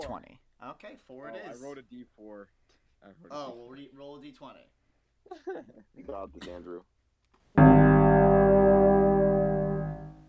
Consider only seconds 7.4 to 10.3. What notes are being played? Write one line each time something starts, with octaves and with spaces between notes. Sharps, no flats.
G#1 G3